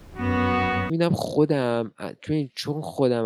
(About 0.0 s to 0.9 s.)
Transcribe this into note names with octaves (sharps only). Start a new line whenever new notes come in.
F#2 B3 F#4